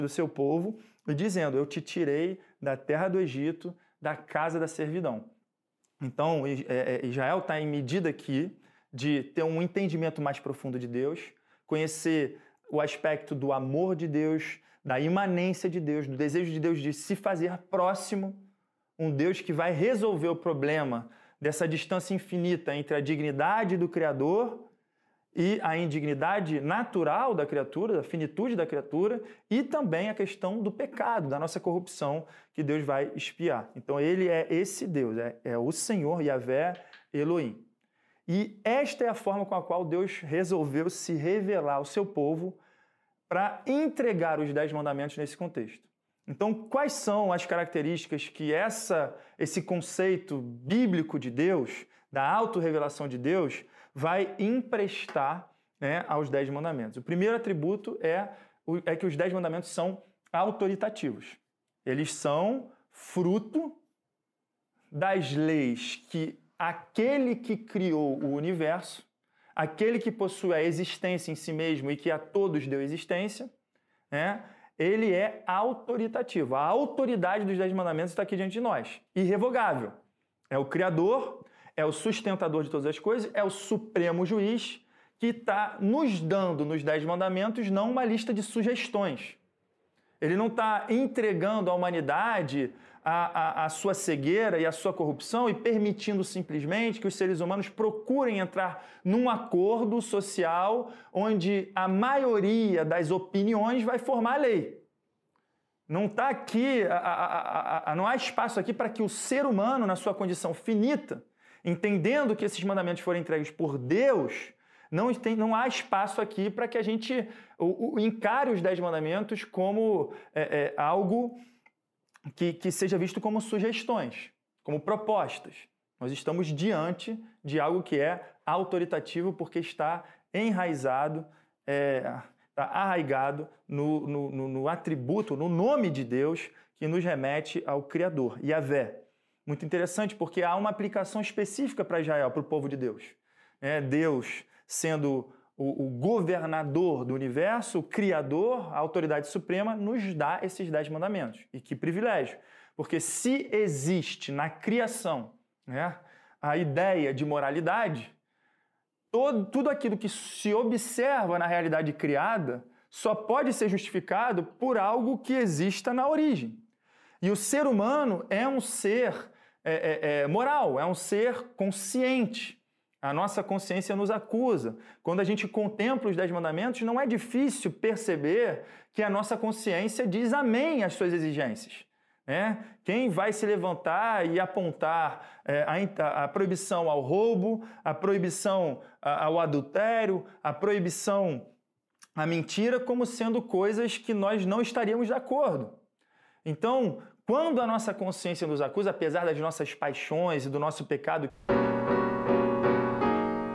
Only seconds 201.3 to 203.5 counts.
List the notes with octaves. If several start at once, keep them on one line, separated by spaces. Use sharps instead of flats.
B2 G3 A#3 C#4 F#4
B2 G3 A#3 C#4 F#4
B2 G3 A#3 C#4 F#4
B2 G3 A#3 C#4 F#4
F#3 A#3 D#4 G#4